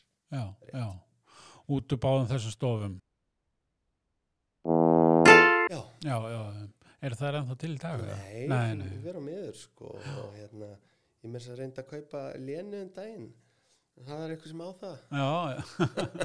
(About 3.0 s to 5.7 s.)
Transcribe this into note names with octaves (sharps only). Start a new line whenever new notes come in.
E2
F4 A4 F5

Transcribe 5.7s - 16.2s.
Já, já, já, er það ennþá til í dag? Nei, nei, nei. við erum miður sko og hérna, ég þess að reynda að kaupa lénu um daginn. Það er eitthvað sem á það. Já, já,